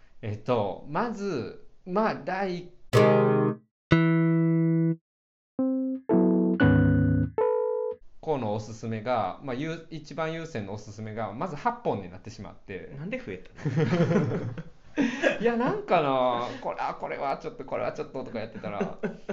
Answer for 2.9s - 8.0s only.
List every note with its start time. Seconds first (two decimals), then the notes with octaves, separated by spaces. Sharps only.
2.93 C3 D#3 G#3
3.92 E3
5.59 C4
6.09 F#3 B3 E4 A4
6.60 D2 G#2 D#3 B3 C#4 F#6
7.38 A4 B4